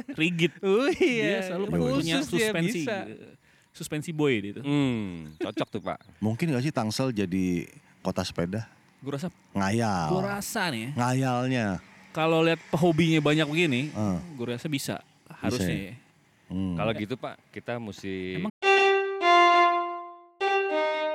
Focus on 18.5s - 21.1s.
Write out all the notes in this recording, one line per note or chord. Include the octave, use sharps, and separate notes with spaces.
G4
F4
G4
D#4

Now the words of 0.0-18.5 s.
rigid. Oh Dia iya. selalu Khusus punya dia suspensi, bisa. Suspensi boy gitu. Hmm, cocok tuh pak. mungkin gak sih Tangsel jadi kota sepeda Gue rasa, ngayal gue rasa nih ya, ngayalnya kalau lihat hobinya banyak begini, Eh. gue rasa bisa. Harusnya. ya? ya. Hmm. Kalau gitu pak, kita mesti. Emang